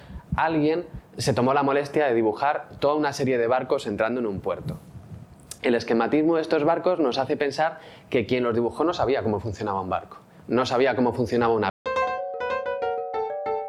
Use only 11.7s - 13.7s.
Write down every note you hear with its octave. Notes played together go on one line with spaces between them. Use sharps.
A#4 C5
C5
F#5
C5
C#5
A#4
B4
C5 C#5
B4 C#5
A#4 F#5
A#4
A4 G5
D5
A4 G5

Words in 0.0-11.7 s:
Alguien se tomó la molestia de dibujar toda una serie de barcos entrando en un puerto. El esquematismo de estos barcos nos hace pensar que quien los dibujó no sabía cómo funcionaba un barco, no sabía cómo funcionaba una